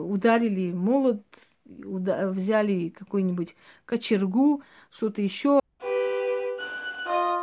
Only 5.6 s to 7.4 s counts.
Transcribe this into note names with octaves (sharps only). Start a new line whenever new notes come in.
G4 B4
F#6
F4 D#5